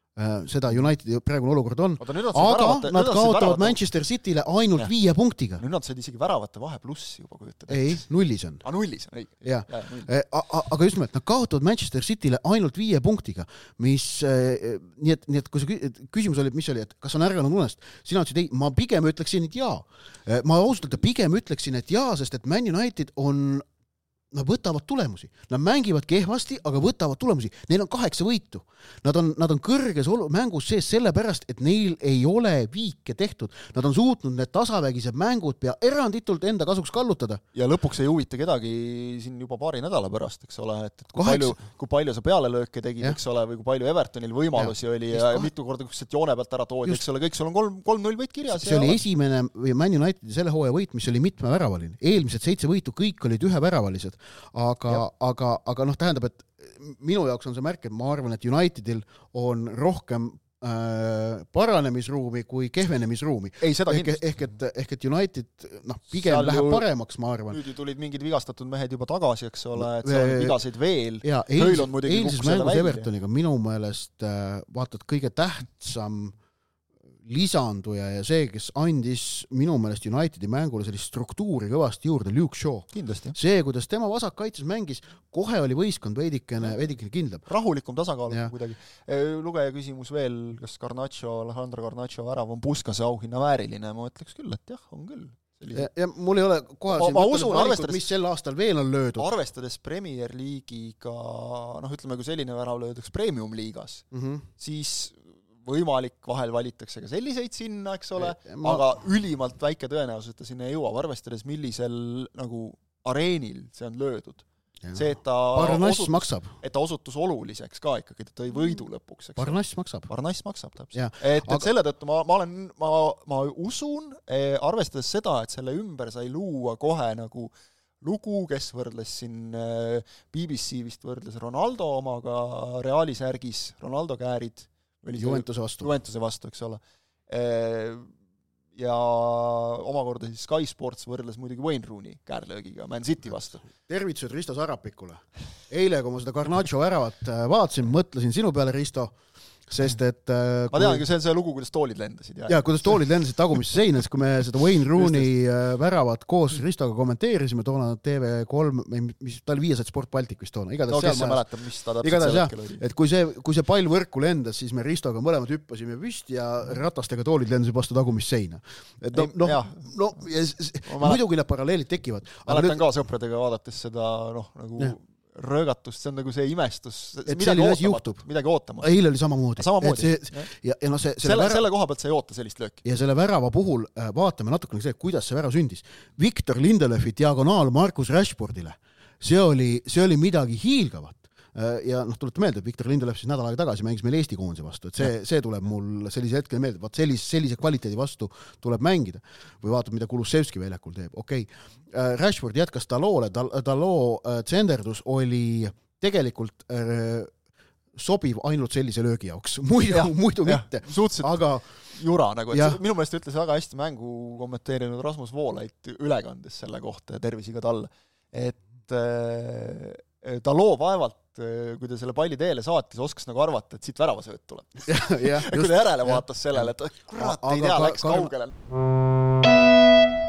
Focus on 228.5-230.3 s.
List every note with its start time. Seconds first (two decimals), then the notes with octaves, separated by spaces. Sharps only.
228.69 C3
229.45 B3 E5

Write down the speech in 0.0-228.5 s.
Seda Unitedi praegune olukord on, aga väravate- nad kaotavad väravate- Manchester Cityle ainult Jah. viie punktiga. nüüd nad said isegi väravate vahe plussi juba, kujutad ei, nullis on. aa, nullis on õige. jah, null. aga just nimelt, nad kaotavad Manchester Cityle ainult viie punktiga, mis eh, nii et, nii et kui see küsimus oli, et mis oli, et kas on ärganud unest, sina ütlesid ei, ma pigem ütleksin, et jaa. ma ausalt öelda pigem ütleksin, et jaa, sest et Man United on Nad võtavad tulemusi, nad mängivad kehvasti, aga võtavad tulemusi, neil on kaheksa võitu. Nad on, nad on kõrges olu-, mängus sees sellepärast, et neil ei ole viike tehtud. Nad on suutnud need tasavägised mängud pea eranditult enda kasuks kallutada. ja lõpuks ei huvita kedagi siin juba paari nädala pärast, eks ole, et, et kui Kaheksa- palju, kui palju sa pealelööke tegid, eks ole, või kui palju Evertonil võimalusi Jah. oli ja kahe- mitu korda kuskilt joone pealt ära toodi, eks ole, kõik sul on kolm, kolm-null võit kirjas see oli esimene või Man Unitedi selle hooaja võit, mis oli mitmeväravaline. eelmised seitse võitu kõik olid üheväravalised. aga, aga, aga noh, tähendab, et minu jaoks on see märk, et ma arvan, et Unitedil on rohkem äh, paranemisruumi kui kehvenemisruumi. ehk, ehk et, ehk et United noh, pigem Seal läheb ju- paremaks, ma arvan. nüüd ju tulid mingid vigastatud mehed juba tagasi, eks ole, et seal on vigaseid veel. eilses mängus. Evertoniga minu meelest äh, vaata, et kõige tähtsam lisanduja ja see, kes andis minu meelest Unitedi mängule sellist struktuuri kõvasti juurde, Luke Shaw. see, kuidas tema vasakkaitses mängis, kohe oli võistkond veidikene, veidikene kindlam. rahulikum, tasakaalukam Jah. kuidagi. lugeja küsimus veel, kas Garnacho, Alejandro Garnacho värav on Puskase auhinna vääriline, ma ütleks küll, et jah, on küll. ja, ja mul ei ole kohe Ma- ma usun, arvestades- mis sel aastal veel on löödud arvestades Premier League'iga noh, ütleme, kui selline värav löödakse Premium-liigas, mm. -hmm. siis võimalik, vahel valitakse ka selliseid sinna, eks ole Eh,, ma- aga ülimalt väike tõenäosus, et ta sinna jõuab, arvestades millisel nagu areenil see on löödud. see, et ta Parnass osut- maksab, et ta osutus oluliseks ka ikkagi, ta tõi võidu lõpuks. Parnass maksab. Parnass maksab täpselt. et, aga- et selle tõttu ma, ma olen, ma, ma usun eh,, arvestades seda, et selle ümber sai luua kohe nagu lugu, kes võrdles siin BBC vist võrdles Ronaldo omaga Reali särgis, Ronaldo käärid. Juventuse vastu. Juventuse vastu, eks ole ja omakorda siis Sky Sports võrdles muidugi Wayne Rooney käärlöögiga Man City vastu. tervitused Risto Sarapikule. eile, kui ma seda Garnacho väravat äh, vaatasin, mõtlesin sinu peale, Risto, sest et äh, ma teangi, see on see lugu, kuidas toolid lendasid. jaa, kuidas toolid lendasid tagumisse seina, siis kui me seda Wayne Rooney äh, väravat koos Ristoga kommenteerisime toona TV3, mis ta oli Viiesat Sport Baltic vist toona, igatahes no, seal majas. mäletab, mis ta täpselt sel hetkel oli. et kui see, kui see pall võrku lendas, siis me Ristoga mõlemad hüppasime püsti ja ratastega toolid lendasid vastu tagumist seina. et noh, noh, no muidugi need paralleelid tekivad. mäletan nüüd... ka sõpradega vaadates seda noh, nagu ja röögatust, see on nagu see imestus, asi juhtub. midagi ootamatu. eile oli samamoodi. samamoodi. ja, ja noh, see selle, selle, vära... selle koha pealt sa ei oota sellist lööki. ja selle värava puhul äh, vaatame natukene see, kuidas see värav sündis. Victor Lindelöfi diagonaal Markus Rashfordile, see oli, see oli midagi hiilgavat. Äh, ja noh, tuleta meelde, et Viktor Lindelöf siis nädal aega tagasi mängis meil Eesti koondise vastu, et see, see tuleb mul sellise hetkel meelde, vot sellise, sellise kvaliteedi vastu tuleb mängida. või vaatad, mida Kulusevski väljakul teeb, okei okay.. Äh, Rashford jätkas Daloole, Daloo äh, tsenderdus oli tegelikult sobiv ainult sellise löögi jaoks, muidu, muidu ja, mitte. aga jura nagu, et ja. minu meelest ütles väga hästi mängu kommenteerinud Rasmus Voolaid ülekandes selle kohta ja tervis iga talle, et äh, ta loo vaevalt Äh, kui ta selle palli teele saatis, oskas nagu arvata, et siit väravasööt tuleb. ja kui ta järele vaatas sellele, et kurat, ei tea, läks kaugele.